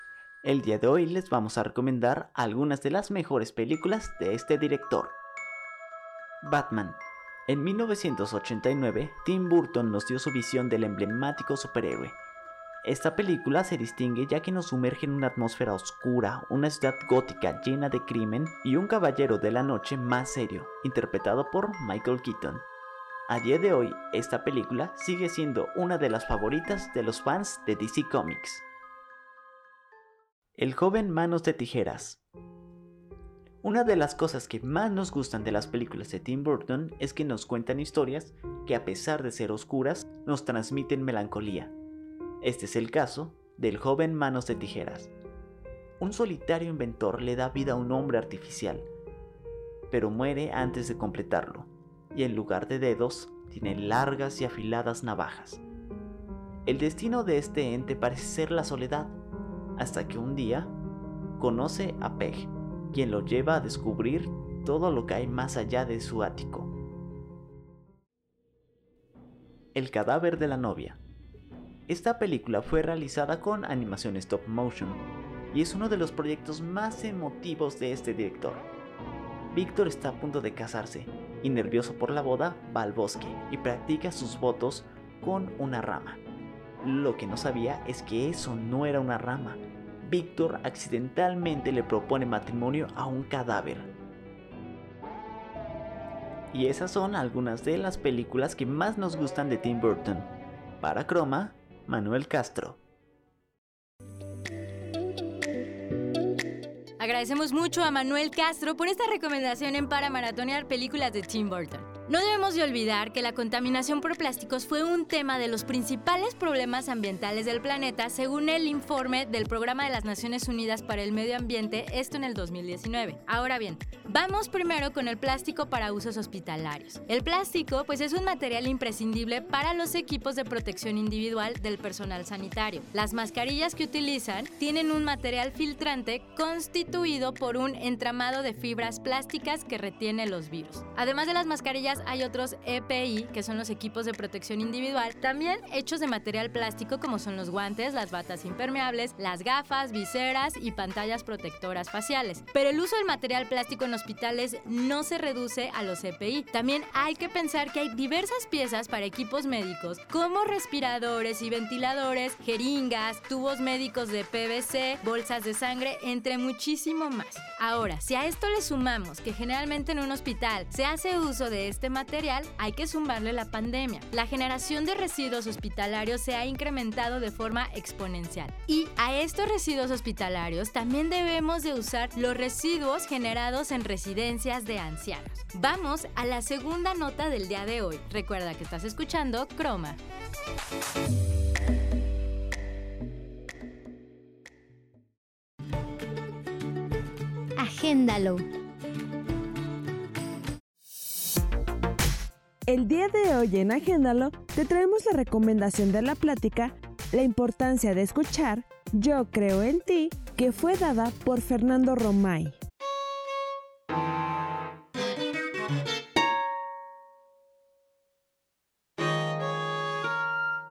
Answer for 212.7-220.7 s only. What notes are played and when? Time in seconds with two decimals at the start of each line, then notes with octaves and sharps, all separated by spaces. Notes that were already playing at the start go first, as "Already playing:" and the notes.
212.80 C#5
213.26 C#5
213.89 F2 D#3 E3 G5 A5 C6
214.94 G3 A#3 B3
215.16 D4 B4
215.33 D#4
215.54 G#3 F#4
215.68 C#3
215.85 A#3 A4 A#4
216.16 C#5 A#5
218.98 D#3 F3 G#3 C#5 D#5
219.40 G#4 C#5
220.04 A#4 F6